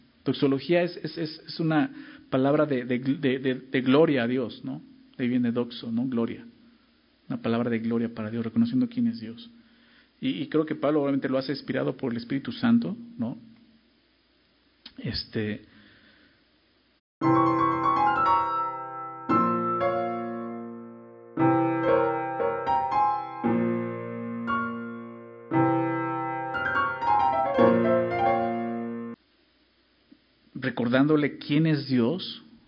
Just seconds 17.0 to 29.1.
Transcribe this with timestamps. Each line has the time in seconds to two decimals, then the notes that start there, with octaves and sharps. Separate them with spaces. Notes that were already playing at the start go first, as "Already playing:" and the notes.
17.21 C3 E3 C6
17.35 C#6
17.46 C6
17.59 C#6
17.71 C6
17.83 C#6
17.96 G#5 C6
18.07 F6
18.16 E6
18.25 A#5 C#6
19.29 A#2 F3 C6 E6
19.80 C#5 F5
21.37 C3 E3
21.83 C5
21.88 A#4 C#5
22.40 A#4 C#5
22.67 G5 A#5
22.91 G#5 C6
23.44 A#2 F3
24.47 C#6 F6
25.51 C3 E3
26.54 F6
26.65 G6
26.75 C#6 F6
27.02 A#5
27.07 G#5 C6
27.19 G5 A#5
27.32 E5 G5
27.45 C#5 F5
27.54 C5
27.58 A#2 A#4 C#5
27.62 F3
27.84 C5 E5
28.11 F5
28.19 G5
28.25 C#5 F5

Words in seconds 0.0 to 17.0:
Doxología es, es, es una palabra de, de, de, gloria a Dios, ¿no? De ahí viene doxo, ¿no? Gloria. Una palabra de gloria para Dios, reconociendo quién es Dios. Y, creo que Pablo obviamente lo hace inspirado por el Espíritu Santo, ¿no? Este,